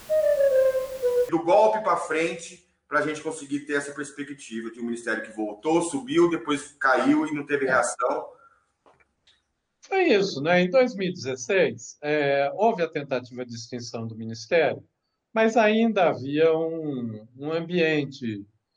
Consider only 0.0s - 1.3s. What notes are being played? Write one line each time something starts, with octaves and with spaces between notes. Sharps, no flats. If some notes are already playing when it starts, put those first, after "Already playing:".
D#5
D5
C#5
C5
B4